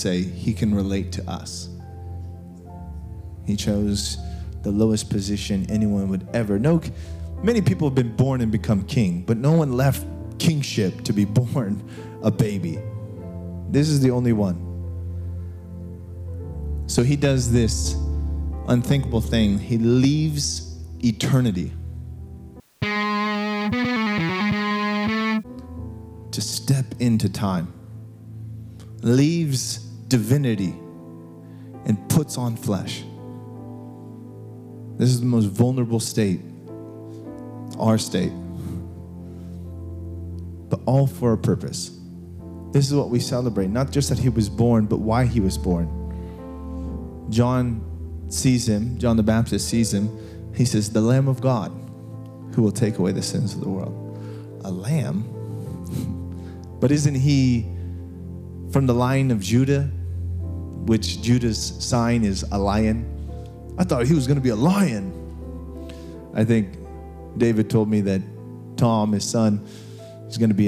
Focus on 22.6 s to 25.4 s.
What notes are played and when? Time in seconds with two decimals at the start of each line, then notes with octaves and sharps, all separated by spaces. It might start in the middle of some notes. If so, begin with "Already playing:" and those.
22.83 G#3
23.72 B3
23.85 B3
23.96 A3
24.06 G#3
24.18 E3
24.29 F#3
24.41 G#3
24.52 G#3
25.08 A3